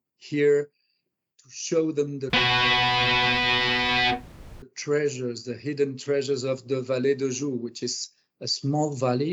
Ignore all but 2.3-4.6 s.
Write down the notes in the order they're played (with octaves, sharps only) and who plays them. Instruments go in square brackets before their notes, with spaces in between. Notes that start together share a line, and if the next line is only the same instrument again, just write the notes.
[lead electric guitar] B3 F#4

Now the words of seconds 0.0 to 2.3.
here to show them the